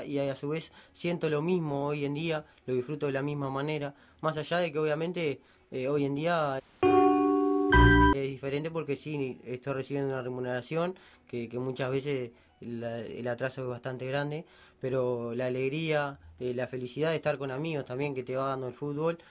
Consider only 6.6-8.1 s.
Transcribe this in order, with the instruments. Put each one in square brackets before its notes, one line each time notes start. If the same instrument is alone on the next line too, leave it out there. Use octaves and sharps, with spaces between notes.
[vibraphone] D4 G4 [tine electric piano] F#4
[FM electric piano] A#1 B5 G6 [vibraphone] D4 G4